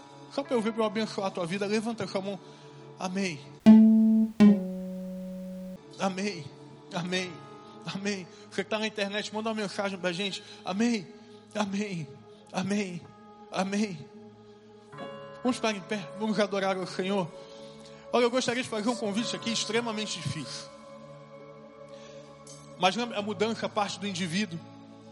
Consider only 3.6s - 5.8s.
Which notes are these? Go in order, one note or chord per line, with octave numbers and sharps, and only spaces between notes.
A3
G#3
F#3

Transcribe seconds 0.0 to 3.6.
Só para eu ver, para eu abençoar a tua vida. Levanta sua mão. Amém.